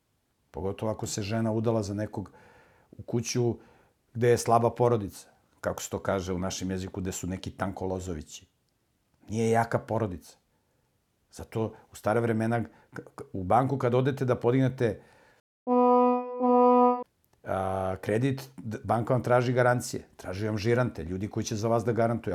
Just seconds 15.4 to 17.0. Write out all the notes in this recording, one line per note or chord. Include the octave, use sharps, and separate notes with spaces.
B3
B3